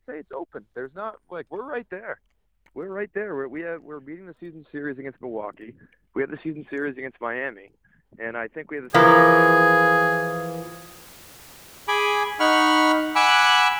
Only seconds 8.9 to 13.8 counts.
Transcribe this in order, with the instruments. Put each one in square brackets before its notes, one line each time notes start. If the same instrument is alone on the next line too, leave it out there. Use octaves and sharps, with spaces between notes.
[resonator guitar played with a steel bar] E3 F3 A#3 [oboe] G#4
[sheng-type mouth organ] G#4 G#5 B5 D6
D#4 F#5 B5 C#6 F6
F#5 G#5 B5 D6 E6 F#6